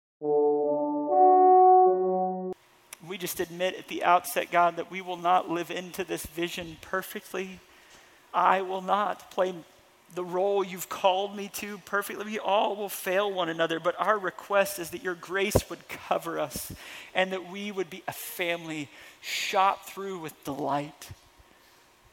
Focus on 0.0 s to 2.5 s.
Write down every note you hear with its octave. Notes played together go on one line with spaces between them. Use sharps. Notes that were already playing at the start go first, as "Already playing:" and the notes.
D3
D4
F#4
F#3